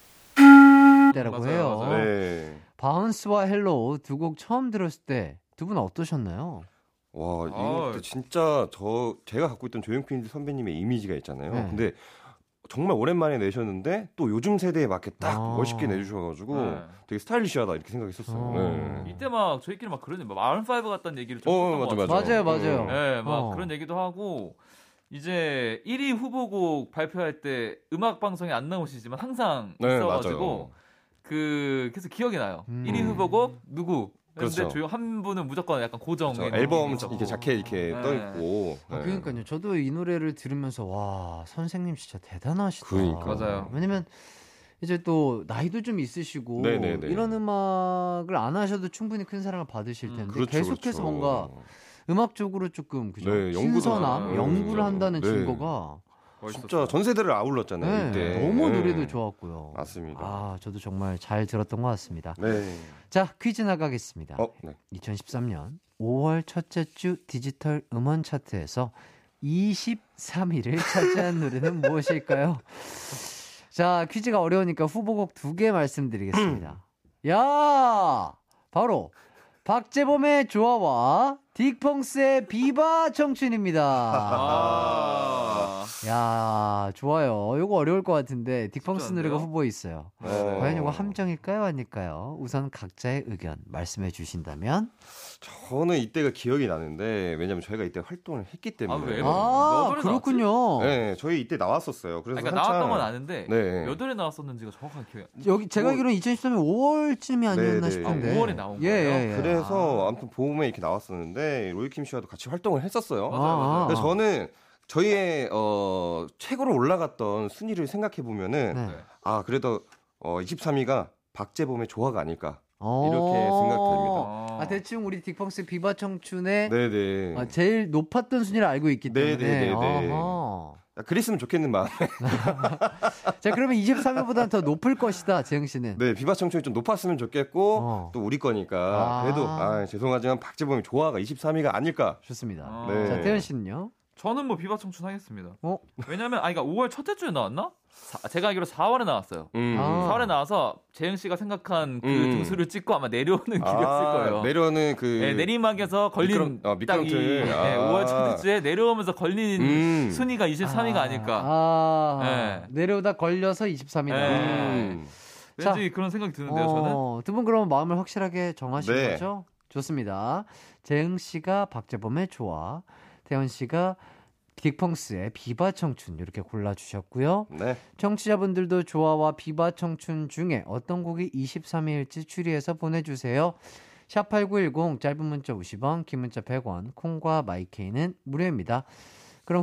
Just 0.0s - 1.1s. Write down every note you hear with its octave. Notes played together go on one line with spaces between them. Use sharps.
C#4